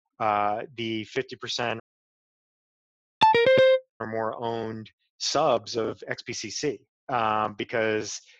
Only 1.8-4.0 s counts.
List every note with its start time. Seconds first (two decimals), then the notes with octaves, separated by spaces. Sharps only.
3.23 A5
3.35 A#4
3.46 C5
3.58 C5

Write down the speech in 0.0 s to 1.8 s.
uh, the 50%